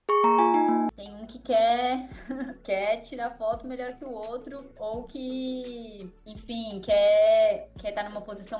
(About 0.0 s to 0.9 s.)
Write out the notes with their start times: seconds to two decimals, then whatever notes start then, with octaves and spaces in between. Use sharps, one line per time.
0.09 G#4 C#6
0.24 A#3 A#5
0.38 F4 G#5
0.54 D#4 G#5
0.68 A#3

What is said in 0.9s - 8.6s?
Tem um que quer, quer tirar foto melhor que o outro, ou que, enfim, quer, quer estar numa posição